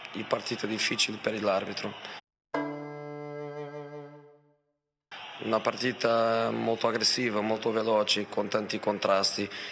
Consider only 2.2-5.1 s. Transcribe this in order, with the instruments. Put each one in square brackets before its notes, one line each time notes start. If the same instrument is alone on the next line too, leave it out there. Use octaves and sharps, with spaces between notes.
[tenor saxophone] D3 [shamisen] D4 E4